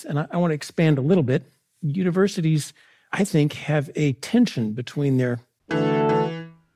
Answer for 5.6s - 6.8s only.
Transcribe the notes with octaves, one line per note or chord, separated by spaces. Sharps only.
D3 E3 A3 D4 F#4 A4
E3